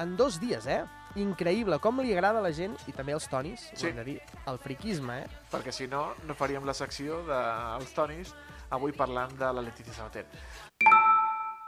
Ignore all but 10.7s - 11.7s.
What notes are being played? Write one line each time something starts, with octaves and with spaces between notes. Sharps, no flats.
D7
A5
E6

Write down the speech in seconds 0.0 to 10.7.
En dos dies, eh? Increïble, com li agrada a la gent, i també als tonis, Sí. ho hem de dir, el friquisme, eh? Perquè si no, no faríem la secció dels Tonis avui parlant de la Letícia Sabater.